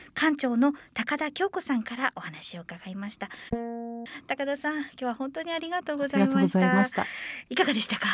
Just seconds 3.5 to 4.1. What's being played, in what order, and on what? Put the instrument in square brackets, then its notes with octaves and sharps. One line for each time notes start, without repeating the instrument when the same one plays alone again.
[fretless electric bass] A#3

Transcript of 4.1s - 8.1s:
高田さん今日は本当にありがとうございました。いかがでしたか？